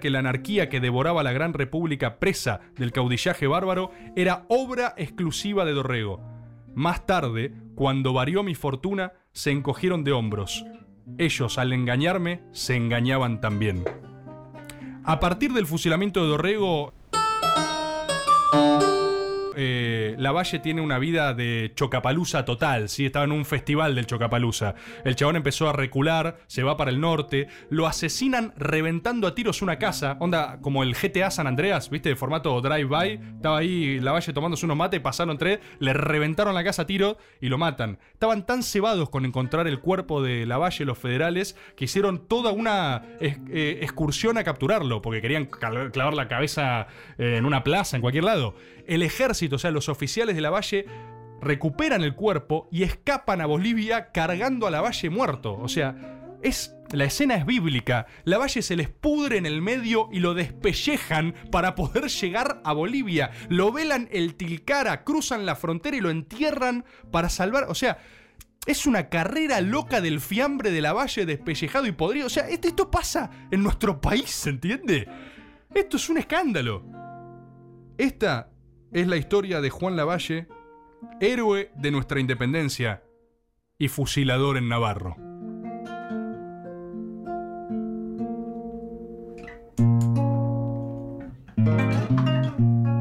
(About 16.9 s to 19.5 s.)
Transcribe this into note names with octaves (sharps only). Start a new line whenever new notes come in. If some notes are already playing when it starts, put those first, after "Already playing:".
A4
E5
D#4
C#5
D6
D3
G4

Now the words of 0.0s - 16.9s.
que la anarquía que devoraba la gran república presa del caudillaje bárbaro era obra exclusiva de Dorrego. Más tarde, cuando varió mi fortuna, se encogieron de hombros. Ellos, al engañarme, se engañaban también. A partir del fusilamiento de Dorrego,